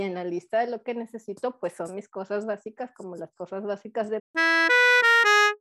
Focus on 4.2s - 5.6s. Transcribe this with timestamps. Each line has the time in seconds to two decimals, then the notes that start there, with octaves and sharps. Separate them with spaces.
4.36 E4
4.69 B4
5.03 A#4
5.24 G#4